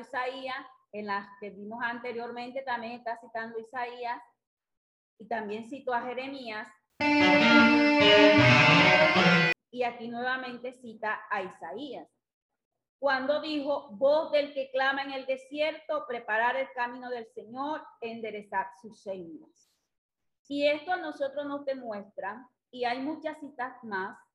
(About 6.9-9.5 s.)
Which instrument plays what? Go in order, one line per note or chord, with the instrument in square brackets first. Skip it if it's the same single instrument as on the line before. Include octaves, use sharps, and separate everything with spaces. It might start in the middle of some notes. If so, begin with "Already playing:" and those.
[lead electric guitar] D4
[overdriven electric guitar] F#3
A#3
[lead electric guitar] D4
[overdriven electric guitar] G#3
[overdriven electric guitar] B2 [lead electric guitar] D#4
[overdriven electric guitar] D3 [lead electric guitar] D4
[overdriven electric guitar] D#3 [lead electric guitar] D4
[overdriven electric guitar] F3 [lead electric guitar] D4
[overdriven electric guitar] F#3 [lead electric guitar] D#4
[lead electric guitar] D#4
F4
[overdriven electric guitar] F#3
[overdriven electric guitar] F3 [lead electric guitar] B4